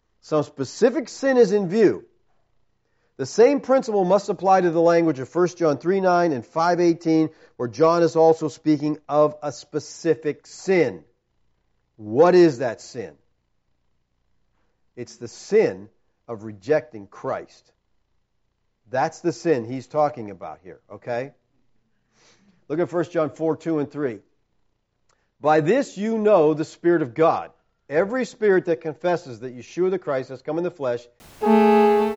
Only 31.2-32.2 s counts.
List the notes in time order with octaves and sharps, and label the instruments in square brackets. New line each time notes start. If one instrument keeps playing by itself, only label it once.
[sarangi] A3 [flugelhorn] G#4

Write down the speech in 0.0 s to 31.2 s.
Some specific sin is in view. The same principle must apply to the language of 1 John 3 9 and 518, where John is also speaking of a specific sin. What is that sin? It's the sin of rejecting Christ. That's the sin he's talking about here, okay? Look at 1 John 4 2 and 3. By this you know the Spirit of God. Every spirit that confesses that Yeshua the Christ has come in the flesh